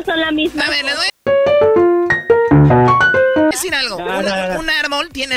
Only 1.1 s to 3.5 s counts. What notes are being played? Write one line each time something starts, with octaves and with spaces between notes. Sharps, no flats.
C#5
D5
A4
F4
A#6
A#4
D2
B2
C#6
F#6
C5
D#4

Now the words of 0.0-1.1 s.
son la misma. A ver, le voy a